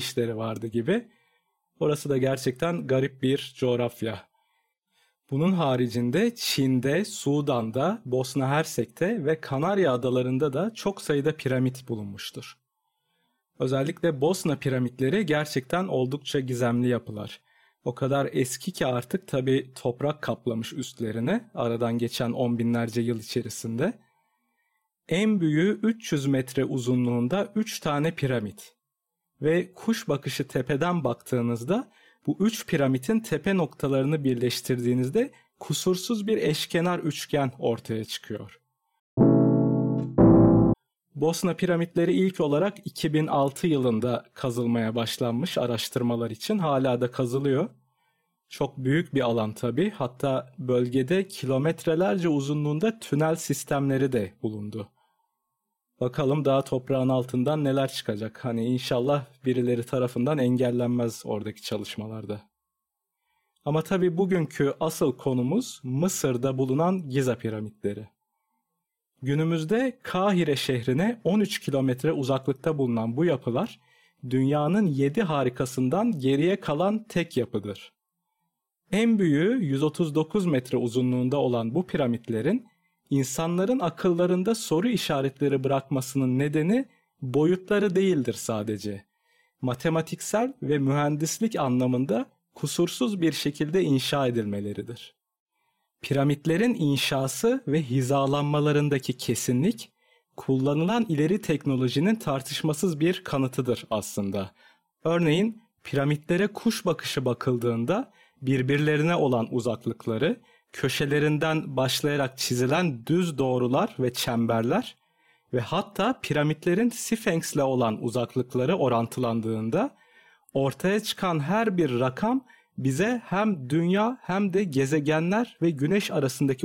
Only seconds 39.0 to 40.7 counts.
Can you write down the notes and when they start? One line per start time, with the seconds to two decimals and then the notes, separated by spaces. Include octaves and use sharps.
39.17 C3 E3 A3 C#4
40.18 A#1 A2 E3 G3 C4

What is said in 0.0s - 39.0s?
işleri vardı gibi. Orası da gerçekten garip bir coğrafya. Bunun haricinde Çin'de, Sudan'da, Bosna Hersek'te ve Kanarya Adalarında da çok sayıda piramit bulunmuştur. Özellikle Bosna piramitleri gerçekten oldukça gizemli yapılar. O kadar eski ki artık tabi toprak kaplamış üstlerine aradan geçen on binlerce yıl içerisinde. En büyüğü 300 metre uzunluğunda 3 tane piramit. Ve kuş bakışı tepeden baktığınızda bu 3 piramitin tepe noktalarını birleştirdiğinizde kusursuz bir eşkenar üçgen ortaya çıkıyor.